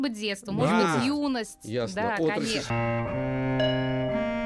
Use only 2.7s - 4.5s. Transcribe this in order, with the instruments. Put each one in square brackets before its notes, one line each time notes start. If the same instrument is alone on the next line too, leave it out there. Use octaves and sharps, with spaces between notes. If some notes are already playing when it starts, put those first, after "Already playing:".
Already playing: [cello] A#2 [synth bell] D5
[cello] C3
[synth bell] D#5
[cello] A#3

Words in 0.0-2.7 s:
быть, детство, может Да. быть, юность. Ясно. Да, Отрочество.